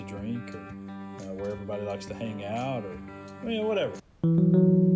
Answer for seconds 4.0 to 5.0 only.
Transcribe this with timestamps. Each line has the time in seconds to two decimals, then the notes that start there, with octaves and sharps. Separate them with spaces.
4.24 E3
4.38 F#3
4.54 F#3